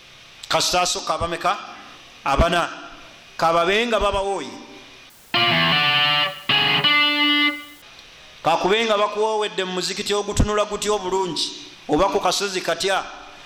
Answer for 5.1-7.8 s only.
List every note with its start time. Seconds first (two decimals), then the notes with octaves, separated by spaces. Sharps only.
5.35 F4 D5
5.51 E2
5.72 D5 F#5
6.50 D3 G#4
6.84 D4